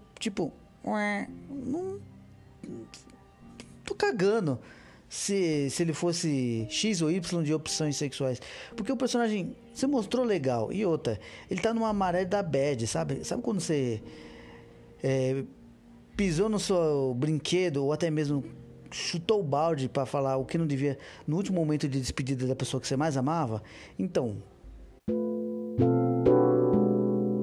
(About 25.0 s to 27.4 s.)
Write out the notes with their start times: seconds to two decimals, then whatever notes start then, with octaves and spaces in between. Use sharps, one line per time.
25.08 A3 F4 B4
25.78 B2 C4 F4 A4 F5
26.26 D4 F#4 G4 A4 B4 C#5
26.73 G#3